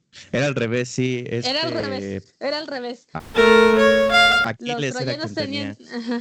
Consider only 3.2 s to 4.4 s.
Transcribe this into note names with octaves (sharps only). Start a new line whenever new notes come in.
A3 A#4
C#5
F5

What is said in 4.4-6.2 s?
los troyanos tenían,